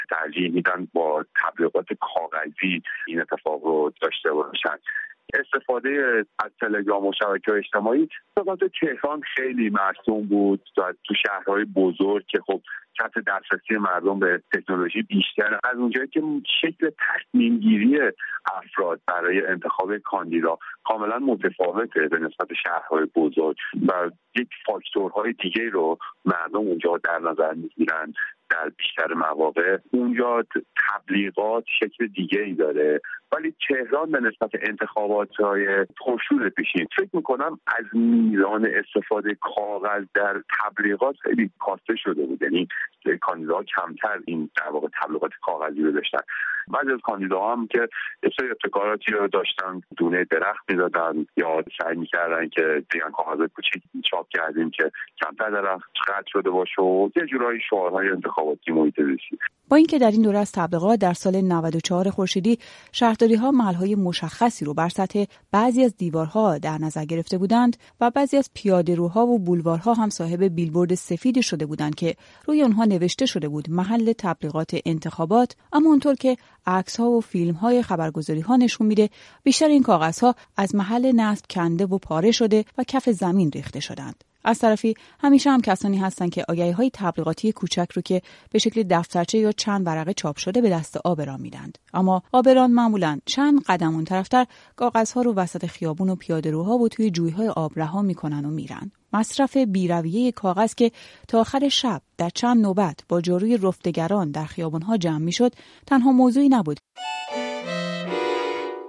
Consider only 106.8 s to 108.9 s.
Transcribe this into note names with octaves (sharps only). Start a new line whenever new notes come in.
F#5 A5
B3 A4 D5
F3 C5 D#5 E5
D4 F4 F#4 G#4 A#4 B4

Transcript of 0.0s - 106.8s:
ترجیح میدن با تبلیغات کاغذی این اتفاق رو داشته باشن. استفاده از تلگرام و شبکه اجتماعی فقط تهران خیلی مرسوم بود تو شهرهای بزرگ که خب سطح دسترسی مردم به تکنولوژی بیشتر از اونجایی که شکل تصمیم گیری افراد برای انتخاب کاندیدا کاملا متفاوته به نسبت شهرهای بزرگ و یک فاکتورهای دیگه رو مردم اونجا در نظر می‌گیرن. در بیشتر مواقع اونجا تبلیغات شکل دیگه ای داره. ولی تهران به نسبت انتخابات های پرشور پیشین فکر می‌کنم از میزان استفاده کاغذ در تبلیغات خیلی کاسته شده بود. یعنی کاندیدا کمتر این در واقع تبلیغات کاغذی رو داشتن. بعضی از کاندیداها هم که یه سری ابتکاراتی رو داشتن دونه درخت می‌دادن یا سعی می‌کردن که دیگه کاغذ کوچیک چاپ کردیم که کمتر درخت قطع شده باشه و یه جورایی شعارهای انتخاباتی محیط زیستی با اینکه در این دوره از تبلیغات در سال 94 خورشیدی شهرداری ها محل مشخصی رو بر سطح بعضی از دیوارها در نظر گرفته بودند و بعضی از پیاده روها و بولوارها هم صاحب بیلبورد سفیدی شده بودند که روی آنها نوشته شده بود محل تبلیغات انتخابات اما اونطور که عکس ها و فیلم های خبرگزاری ها نشون میده بیشتر این کاغذ ها از محل نصب کنده و پاره شده و کف زمین ریخته شدند. از طرفی همیشه هم کسانی هستند که آگهی های تبلیغاتی کوچک رو که به شکل دفترچه یا چند ورقه چاپ شده به دست آبران میدند. اما آبران معمولا چند قدم اون طرفتر کاغذها رو وسط خیابون و پیاده روها و توی جویهای آب رها می‌کنن و میرن. مصرف بیرویه کاغذ که تا آخر شب در چند نوبت با جاروی رفتگران در خیابانها جمع می‌شد تنها موضوعی نبود